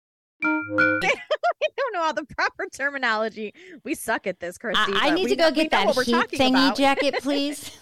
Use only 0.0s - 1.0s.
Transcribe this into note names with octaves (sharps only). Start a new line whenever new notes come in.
D#4 F6 D7
G#2
F6 F#6 D7